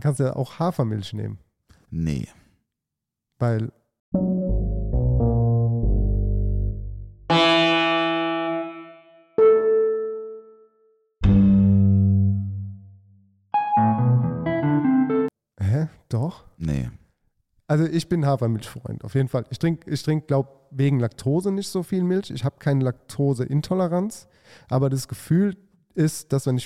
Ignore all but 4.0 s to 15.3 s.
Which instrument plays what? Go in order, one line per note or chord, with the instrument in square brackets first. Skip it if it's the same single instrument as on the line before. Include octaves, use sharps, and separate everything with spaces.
[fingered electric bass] F#3
G#1
B1
A#2
G1
[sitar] E3
[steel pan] A4
[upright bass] G2
[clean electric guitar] G#5
A2
B2
E2
E4
D3
C4
A4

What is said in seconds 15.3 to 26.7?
hä? Doch? nee. Also ich bin Hafermilchfreund, auf jeden Fall. Ich trinke, ich trink, glaube wegen Laktose nicht so viel Milch. Ich habe keine Laktoseintoleranz, aber das Gefühl ist, dass wenn ich